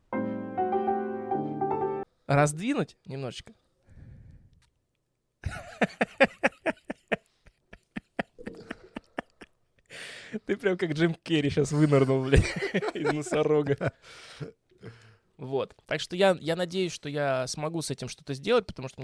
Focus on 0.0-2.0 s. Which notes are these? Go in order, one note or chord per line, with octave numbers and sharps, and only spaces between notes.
A2 G3 C4 D#4 C5
F#4 F#5
G4 G5
G4 G5
D3 A3 C4 D#4 G4 G5
G4 G5
A4 A5
G4 G5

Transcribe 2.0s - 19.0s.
Раздвинуть немножечко. Ты прям как Джим Керри сейчас вынырнул, блядь, из носорога. Вот. Так что я, я надеюсь, что я смогу с этим что-то сделать, потому что у